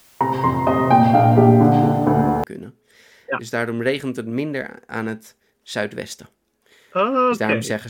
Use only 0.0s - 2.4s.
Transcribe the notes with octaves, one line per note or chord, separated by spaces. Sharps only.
C3 A#5
F2 C6
C3 D#5
A#2 G5
A#1 F5
A#1 G4
D3
D3
D2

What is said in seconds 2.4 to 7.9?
kunnen. Ja. Dus daarom regent het minder aan het zuidwesten. Dus daarom zeggen